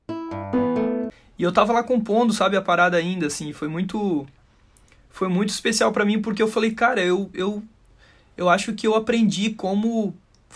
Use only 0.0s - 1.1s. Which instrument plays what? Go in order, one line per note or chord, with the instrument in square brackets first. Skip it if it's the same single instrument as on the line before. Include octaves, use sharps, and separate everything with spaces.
[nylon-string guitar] E4
G2
[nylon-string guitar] E3 [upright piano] B3
[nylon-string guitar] A3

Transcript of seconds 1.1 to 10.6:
E eu tava lá compondo, sabe, a parada ainda, assim, foi muito. Foi muito especial pra mim, porque eu falei, cara, eu, eu, eu acho que eu aprendi como